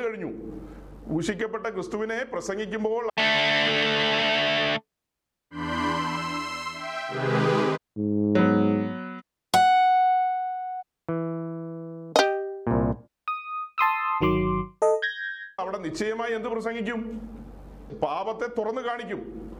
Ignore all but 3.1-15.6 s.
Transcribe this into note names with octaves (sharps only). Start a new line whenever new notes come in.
D3 A3
E2 D4 B5 C6 G6
C6 E6
E5 G5
C3 D#3 G#3 G4 G#4 B4
G#2
F#3 B3
F#5
E3
G4 D#5
C2 A#2
D#6
A5 C6 D#6 E6
G1 D#3 F#3 C6 D6
A4 D#5
G6 G#6 A#6